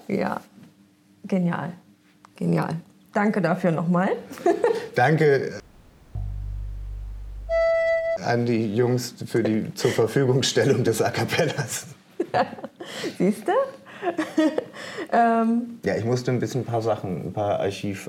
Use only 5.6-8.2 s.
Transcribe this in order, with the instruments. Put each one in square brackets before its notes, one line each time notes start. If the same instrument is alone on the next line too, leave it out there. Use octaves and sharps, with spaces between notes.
[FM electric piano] G1
[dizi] E5